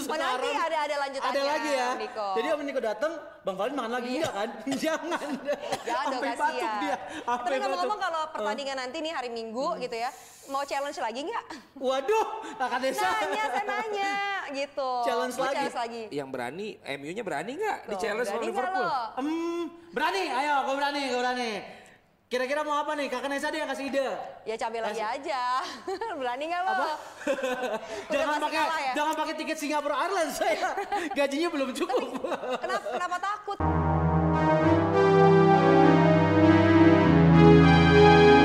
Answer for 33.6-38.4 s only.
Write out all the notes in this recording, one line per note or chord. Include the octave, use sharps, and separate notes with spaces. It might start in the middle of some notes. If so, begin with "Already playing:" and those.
Already playing: E2 D#3
D#4
G2 E3 E4
G4
C#4
G2 E3 D#4
E4
E2 C#3 E3
G#4
G5
G#5